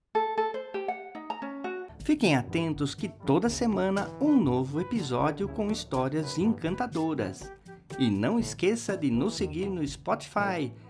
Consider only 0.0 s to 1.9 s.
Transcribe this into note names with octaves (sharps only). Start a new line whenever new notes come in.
A4
A4
C5
G4
F#5
D#4
A#5
C#4
F#4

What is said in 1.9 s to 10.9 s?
Fiquem atentos que toda semana um novo episódio com histórias encantadoras. E não esqueça de nos seguir no Spotify,